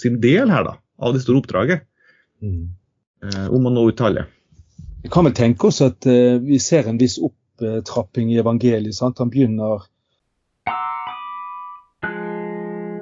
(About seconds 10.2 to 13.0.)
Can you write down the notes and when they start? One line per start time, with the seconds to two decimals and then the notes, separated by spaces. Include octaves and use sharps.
10.67 F#5 A#5 C6 D6 E6
11.07 B5 D6 D#6
12.03 F3 G#3 F#6